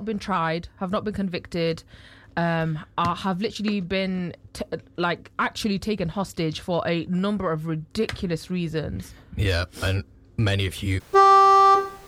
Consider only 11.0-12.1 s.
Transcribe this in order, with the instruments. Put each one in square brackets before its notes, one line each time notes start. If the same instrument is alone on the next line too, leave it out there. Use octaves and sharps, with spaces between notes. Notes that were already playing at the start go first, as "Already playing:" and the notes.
[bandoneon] G4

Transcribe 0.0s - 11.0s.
been tried, have not been convicted, um, are, have literally been t- like actually taken hostage for a number of ridiculous reasons. yeah, and many of you